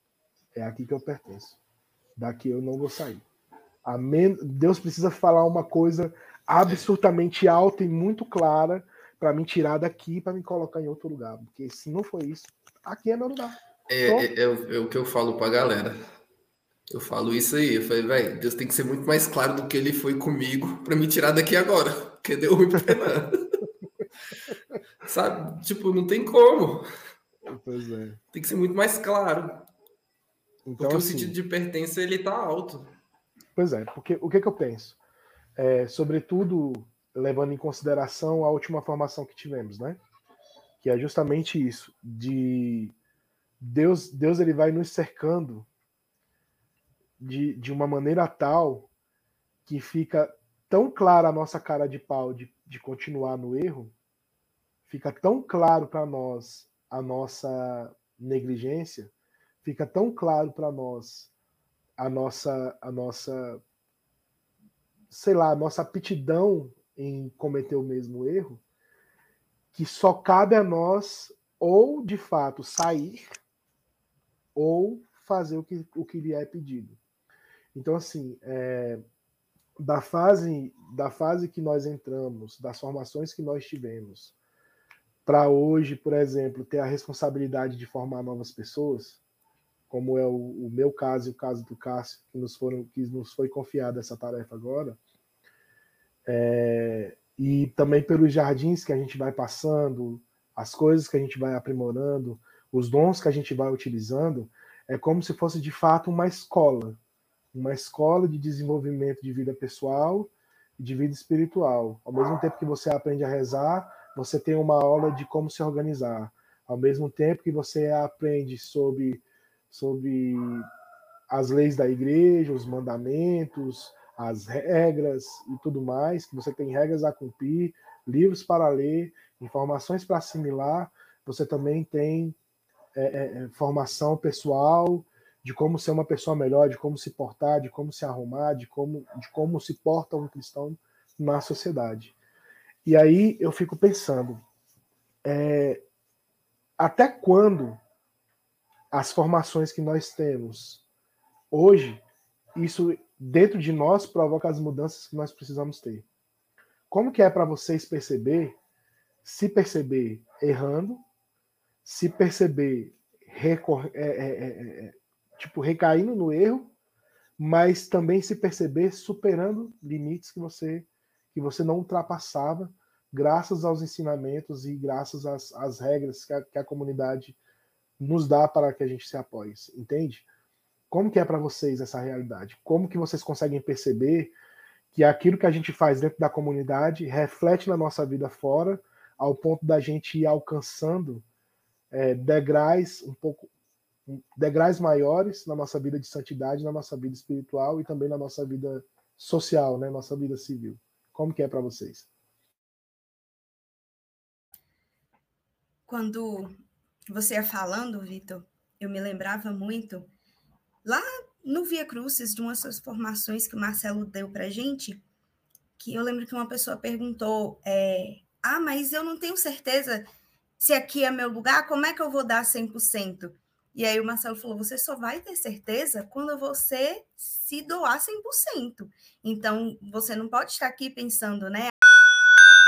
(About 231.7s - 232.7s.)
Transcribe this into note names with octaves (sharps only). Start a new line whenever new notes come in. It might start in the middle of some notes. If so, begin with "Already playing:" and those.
F#6
G6